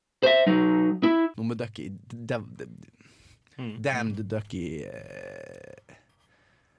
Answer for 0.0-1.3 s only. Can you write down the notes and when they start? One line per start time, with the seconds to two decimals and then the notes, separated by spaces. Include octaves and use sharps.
0.23 C5 E5
0.46 F#3 D#4
1.03 E4